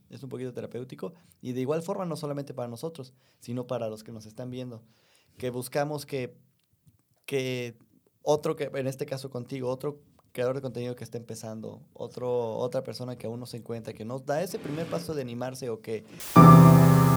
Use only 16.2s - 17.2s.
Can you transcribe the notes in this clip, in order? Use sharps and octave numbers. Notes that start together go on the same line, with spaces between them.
E2 C3 E3 D6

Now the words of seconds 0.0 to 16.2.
Es un poquito terapéutico y de igual forma no solamente para nosotros, sino para los que nos están viendo, que buscamos que, que otro, que en este caso contigo, otro creador de contenido que está empezando, otro, otra persona que aún no se encuentra, que nos da ese primer paso de animarse o que